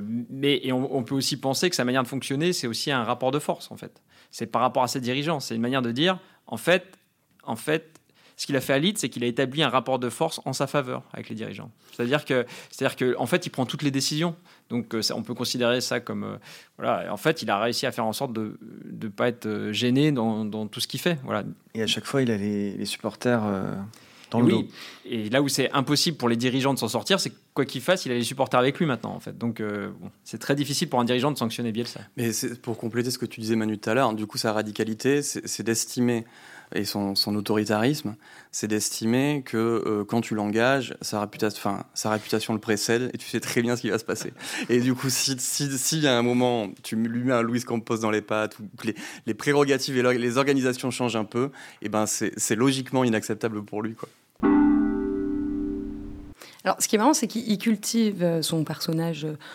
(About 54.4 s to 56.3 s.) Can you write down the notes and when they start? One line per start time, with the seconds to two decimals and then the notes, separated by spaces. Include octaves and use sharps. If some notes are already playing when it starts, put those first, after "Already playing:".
54.43 A3 C4 D4 G4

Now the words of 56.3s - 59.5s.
Alors, ce qui est marrant, c'est qu'il cultive euh, son personnage euh,